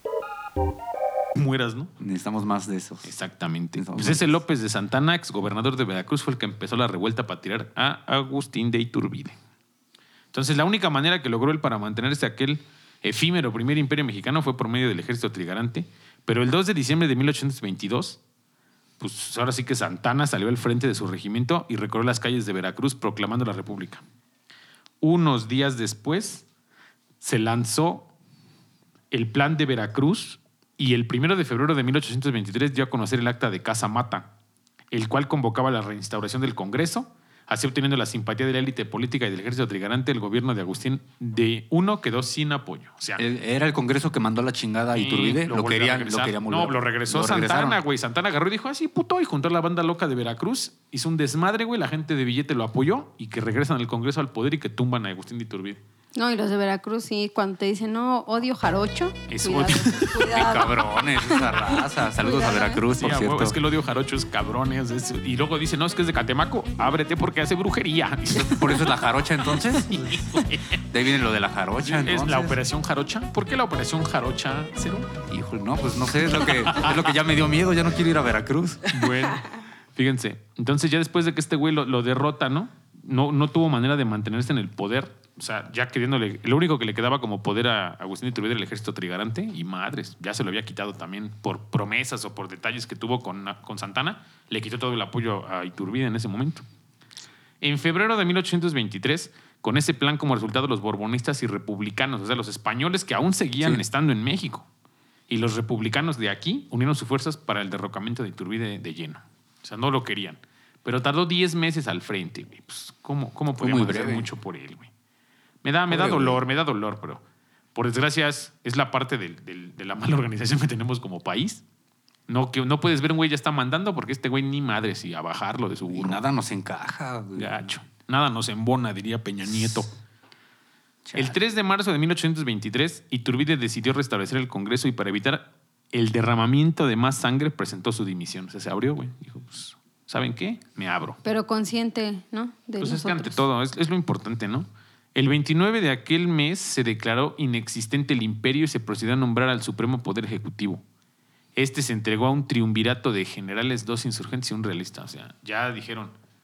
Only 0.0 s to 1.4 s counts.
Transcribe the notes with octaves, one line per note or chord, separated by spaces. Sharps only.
A4 A#4 C#5 D#5 B5
G#5 D#6 F6
E2 D4 G4 C5 G5 A#5
F5 A#5
C5 D5 D#5 F#5 G5